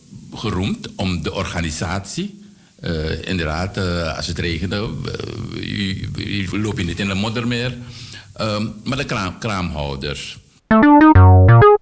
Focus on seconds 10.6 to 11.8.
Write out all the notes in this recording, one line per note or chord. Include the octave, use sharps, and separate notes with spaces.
A3
D4
D#4
F#2
A#2
G#4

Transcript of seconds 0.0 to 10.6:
geroemd om de organisatie. Eh, inderdaad, eh, als het regende, eh, loop je niet in de modder meer. Ehm, maar de kraam, kraamhouders.